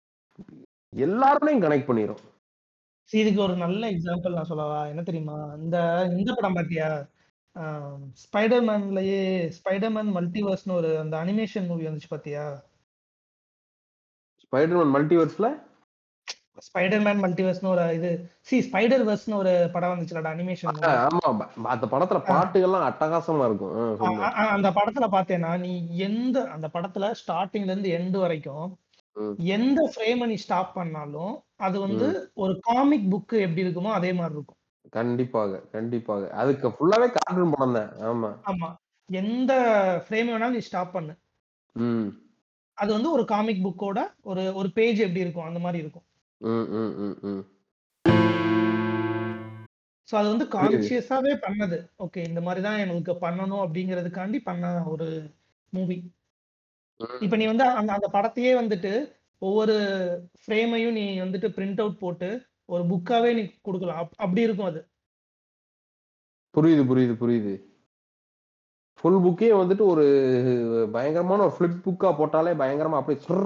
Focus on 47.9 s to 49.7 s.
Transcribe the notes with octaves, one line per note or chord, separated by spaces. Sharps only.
A2 F3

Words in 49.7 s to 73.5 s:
ஸோ அது வந்து கான்சியஸாவே பண்ணது. ஓகே இந்த மாதிரி தான் எனக்கு பண்ணணும் அப்படிங்கிறதுக்காண்டி பண்ண ஒரு மூவி. இப்போ நீ வந்து அந்த அந்த படத்தையே வந்துட்டு ஒவ்வொரு ஃப்ரேமையும் நீ வந்துட்டு பிரிண்ட் அவுட் போட்டு ஒரு புக்காவே நீ கொடுக்கலாம். அப்- அப்படி இருக்கும் அது. புரியுது புரியுது புரியுது. ஃபுல் புக்கே வந்துட்டு ஒரு பயங்கரமான ஒரு ஃபிளிப் புக்கா போட்டாலே பயங்கரமா அப்படியே.